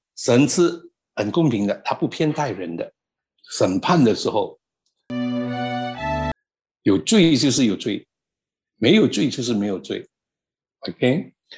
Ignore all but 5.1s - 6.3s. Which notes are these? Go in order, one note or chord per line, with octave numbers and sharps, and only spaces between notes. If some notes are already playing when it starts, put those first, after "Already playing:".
Already playing: B2 B3 D5
D5 F#5
D2 D3 B3 E5 A5